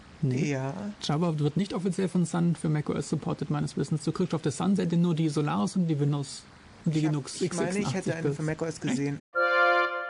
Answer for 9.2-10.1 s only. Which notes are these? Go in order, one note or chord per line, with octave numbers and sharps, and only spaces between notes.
F4 C5 D5 F6